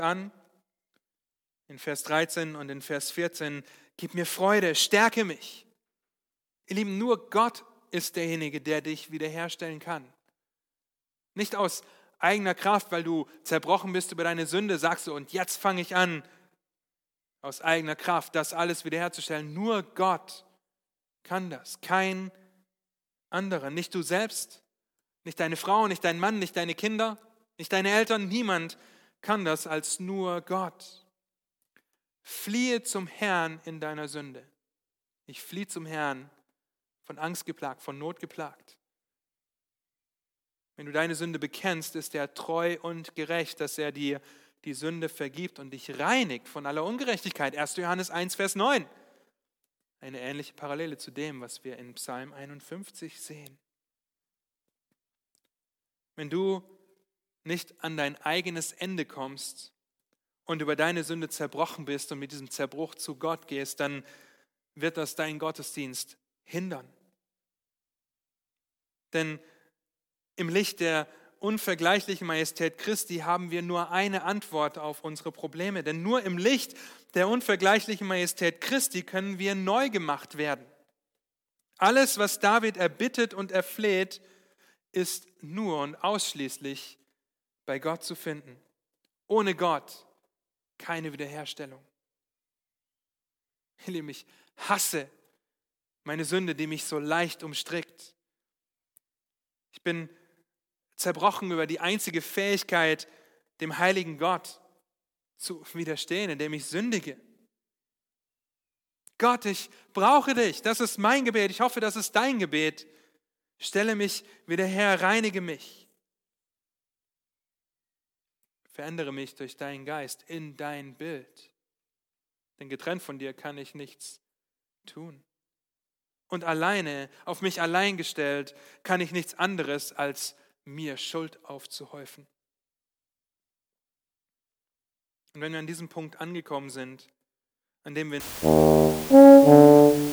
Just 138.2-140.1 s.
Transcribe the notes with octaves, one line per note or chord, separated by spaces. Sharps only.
D#2
C#4
D3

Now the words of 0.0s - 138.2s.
an. In Vers 13 und in Vers 14, gib mir Freude, stärke mich. Ihr Lieben, nur Gott ist derjenige, der dich wiederherstellen kann. Nicht aus eigener Kraft, weil du zerbrochen bist über deine Sünde, sagst du, und jetzt fange ich an, aus eigener Kraft das alles wiederherzustellen. Nur Gott kann das, kein anderer, nicht du selbst, nicht deine Frau, nicht dein Mann, nicht deine Kinder, nicht deine Eltern, niemand kann das als nur Gott. Fliehe zum Herrn in deiner Sünde. Ich fliehe zum Herrn von Angst geplagt, von Not geplagt. Wenn du deine Sünde bekennst, ist er treu und gerecht, dass er dir die Sünde vergibt und dich reinigt von aller Ungerechtigkeit. 1. Johannes 1, Vers 9. Eine ähnliche Parallele zu dem, was wir in Psalm 51 sehen. Wenn du nicht an dein eigenes Ende kommst und über deine Sünde zerbrochen bist und mit diesem Zerbruch zu Gott gehst, dann wird das deinen Gottesdienst hindern. Denn im Licht der unvergleichlichen Majestät Christi haben wir nur eine Antwort auf unsere Probleme. Denn nur im Licht der unvergleichlichen Majestät Christi können wir neu gemacht werden. Alles, was David erbittet und erfleht, ist nur und ausschließlich bei Gott zu finden. Ohne Gott keine Wiederherstellung. Ich hasse meine Sünde, die mich so leicht umstrickt. Ich bin zerbrochen über die einzige Fähigkeit, dem heiligen Gott zu widerstehen, indem ich sündige. Gott, ich brauche dich. Das ist mein Gebet. Ich hoffe, das ist dein Gebet. Stelle mich wieder her, reinige mich. Verändere mich durch deinen Geist in dein Bild. Denn getrennt von dir kann ich nichts tun. Und alleine, auf mich allein gestellt, kann ich nichts anderes, als mir Schuld aufzuhäufen. Und wenn wir an diesem Punkt angekommen sind, an dem wir